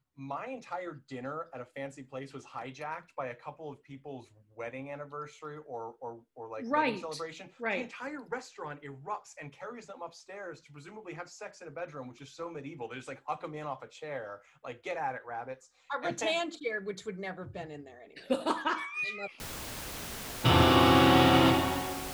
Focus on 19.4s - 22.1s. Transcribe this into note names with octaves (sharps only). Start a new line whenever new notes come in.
A#1 F2 C3 E3 C#4 F#4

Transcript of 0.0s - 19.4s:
my entire dinner at a fancy place was hijacked by a couple of people's wedding anniversary or or, or like wedding Right, celebration. The entire restaurant erupts and carries them upstairs to presumably have sex in a bedroom which is so medieval. They just like huck them in off a chair. Like get at it rabbits. A rattan chair, which would never have been in there anyway.